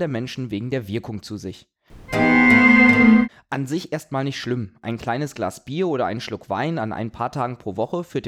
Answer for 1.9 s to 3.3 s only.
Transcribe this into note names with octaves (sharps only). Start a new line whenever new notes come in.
E3 B3 D#4 G4 C5
A3
D#3 A3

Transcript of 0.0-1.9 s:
der Menschen wegen der Wirkung zu sich.